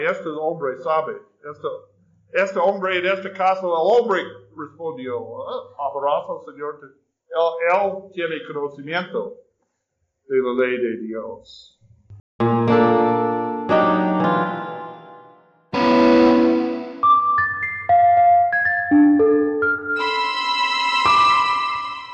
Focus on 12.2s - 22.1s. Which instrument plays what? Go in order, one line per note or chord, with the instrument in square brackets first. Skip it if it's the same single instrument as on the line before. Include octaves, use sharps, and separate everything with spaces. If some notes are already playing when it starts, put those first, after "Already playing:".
[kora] A#2
A#3 D4 A4
F#3 D4 D#4 G4
E3 F4
[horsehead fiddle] B3 E4 [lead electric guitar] C#4 B4
[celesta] D6
A6
C7
F5
F5
G#6
A6
D4
A4
F6
[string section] B5 C6 E6
[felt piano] D6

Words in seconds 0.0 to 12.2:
este hombre sabe, este, hombre en este caso, el hombre respondió, amarás al Señor. Él, tiene conocimiento de la ley de Dios.